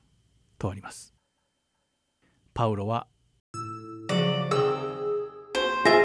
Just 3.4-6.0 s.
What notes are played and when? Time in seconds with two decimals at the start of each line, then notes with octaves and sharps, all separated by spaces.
3.54 A2 E6
4.09 C#3 F3 F#3 F#4 D5
4.51 D#2 C3 G#4 G5 E6
5.55 A#1 F#4 C5 E7
5.85 F4 G#4 E5 A#5